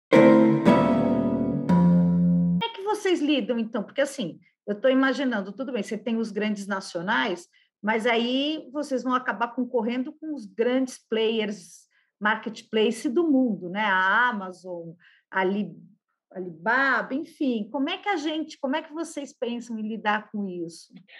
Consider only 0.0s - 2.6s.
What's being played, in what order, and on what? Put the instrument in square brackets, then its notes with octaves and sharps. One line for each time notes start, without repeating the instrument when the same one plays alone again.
[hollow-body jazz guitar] D3 A3 C4 E4 A#4 C5
D2 A#2 G3 B3 C#4 E5
F2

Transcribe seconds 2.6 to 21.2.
é que vocês lidam, então? Porque assim, eu estou imaginando, tudo bem, você tem os grandes nacionais, mas aí vocês vão acabar concorrendo com os grandes players marketplace do mundo, né? A Amazon, a Alibaba, enfim, como é que a gente, como é que vocês pensam em lidar com isso?